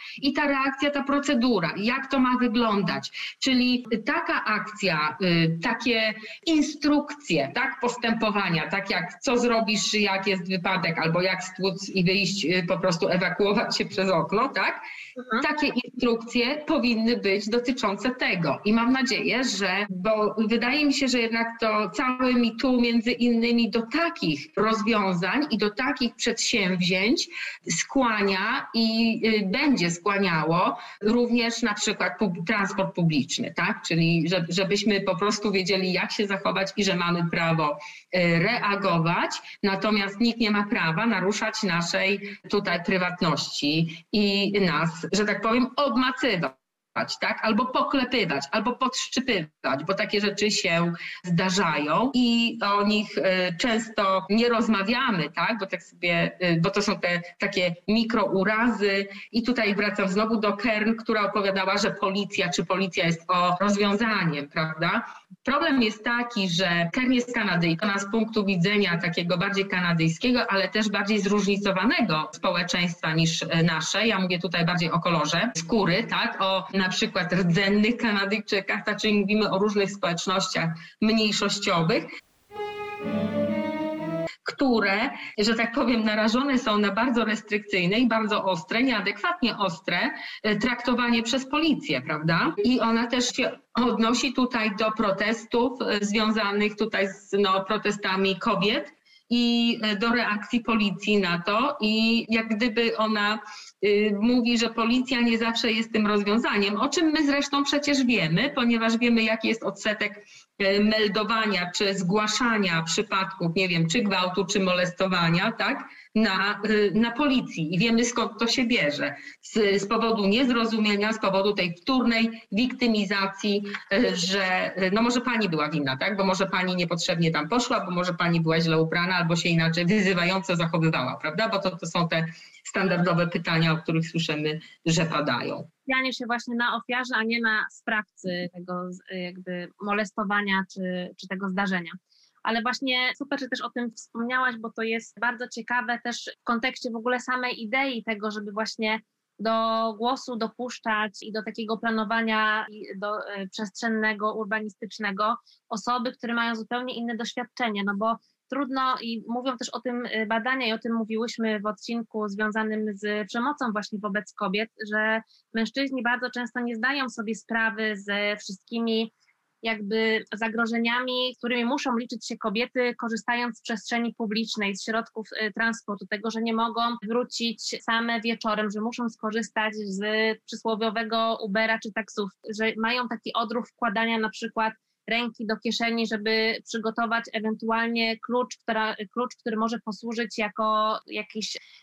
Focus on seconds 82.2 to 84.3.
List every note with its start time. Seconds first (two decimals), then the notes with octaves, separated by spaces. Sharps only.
82.54 G#4
83.01 G#2 F3 A3 D4
83.48 D#4
83.95 E3 E4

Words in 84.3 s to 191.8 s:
które, że tak powiem, narażone są na bardzo restrykcyjne i bardzo ostre, nieadekwatnie ostre e, traktowanie przez policję, prawda? I ona też się odnosi tutaj do protestów e, związanych tutaj z no, protestami kobiet i e, do reakcji policji na to. I jak gdyby ona y, mówi, że policja nie zawsze jest tym rozwiązaniem, o czym my zresztą przecież wiemy, ponieważ wiemy jaki jest odsetek meldowania czy zgłaszania przypadków, nie wiem, czy gwałtu, czy molestowania, tak? na, y, na policji i wiemy skąd to się bierze. Z, z powodu niezrozumienia, z powodu tej wtórnej wiktymizacji, y, że no może pani była winna, tak? Bo może pani niepotrzebnie tam poszła, bo może pani była źle ubrana albo się inaczej wyzywająco zachowywała, prawda? Bo to, to są te standardowe pytania, o których słyszymy, że padają. Skupianie się właśnie na ofiarze, a nie na sprawcy tego jakby molestowania czy, czy tego zdarzenia ale właśnie super, że też o tym wspomniałaś, bo to jest bardzo ciekawe też w kontekście w ogóle samej idei tego, żeby właśnie do głosu dopuszczać i do takiego planowania do, e, przestrzennego, urbanistycznego osoby, które mają zupełnie inne doświadczenie, no bo trudno i mówią też o tym e, badania i o tym mówiłyśmy w odcinku związanym z przemocą właśnie wobec kobiet, że mężczyźni bardzo często nie zdają sobie sprawy ze wszystkimi jakby zagrożeniami, którymi muszą liczyć się kobiety, korzystając z przestrzeni publicznej, z środków y, transportu, tego, że nie mogą wrócić same wieczorem, że muszą skorzystać z przysłowiowego Ubera czy taksów, że mają taki odruch wkładania na przykład ręki do kieszeni, żeby przygotować ewentualnie klucz, która, klucz który może posłużyć jako jakiś